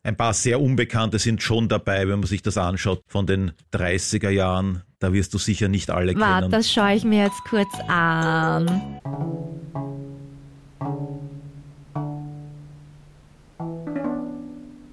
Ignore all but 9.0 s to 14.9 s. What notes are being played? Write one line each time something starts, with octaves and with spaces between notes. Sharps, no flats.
C#3
D3
E3
C#3
C#3
D3
D3
E3
D4
C#4
B3 D4